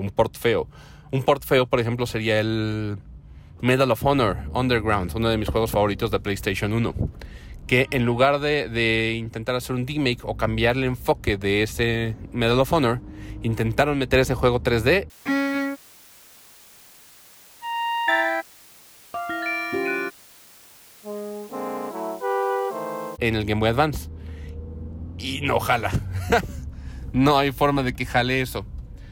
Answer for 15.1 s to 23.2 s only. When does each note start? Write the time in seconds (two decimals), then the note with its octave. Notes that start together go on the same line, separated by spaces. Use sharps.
15.26 C#4
17.64 A#5
18.08 E4 E5 G5 A6
19.14 F5 D6
19.29 E4 F6 A#6
19.42 A6 D7
19.72 C#4 F4 G4
19.85 F#6 D7 D#7
21.05 G#3
21.50 D3 G#3 A#3 C4
21.91 F#3 A3 E4
22.21 G4 B4
22.71 D#3 E3 A3 C5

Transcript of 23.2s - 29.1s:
en el Game Boy Advance. Y no jala. no hay forma de que jale eso